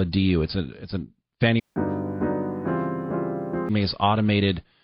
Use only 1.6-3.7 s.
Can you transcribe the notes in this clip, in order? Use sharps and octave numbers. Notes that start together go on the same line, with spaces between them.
G2 D3 F#3 B3 D#4
G2 D3 F#3 B3 D#4
C#3 E3 G3 C4 F4
C#3 E3 G3 C4 F4
F3 G#3 C4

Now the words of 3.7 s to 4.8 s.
Mae's automated